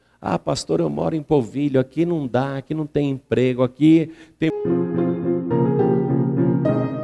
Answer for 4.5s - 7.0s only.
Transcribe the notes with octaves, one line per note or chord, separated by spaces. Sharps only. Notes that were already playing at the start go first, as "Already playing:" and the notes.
Already playing: G#4
F3 C4 F4
F3 C4 F4
F3 C4 F4
C#3 F3 A#3 A#4
G#4
C#3 F3 A#3 G4
C#3 F3 A#3
C#3 F3 A#3
D#3 G#3 C4 D#4 D#5